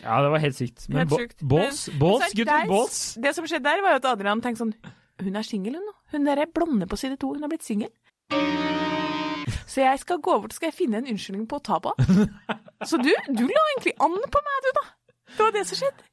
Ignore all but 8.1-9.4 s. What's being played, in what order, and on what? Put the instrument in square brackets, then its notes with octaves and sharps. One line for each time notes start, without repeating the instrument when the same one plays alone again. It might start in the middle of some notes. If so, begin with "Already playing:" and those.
[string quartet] F2 F#3 D#5 [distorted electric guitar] D3 [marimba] D4 C#5 [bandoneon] D#4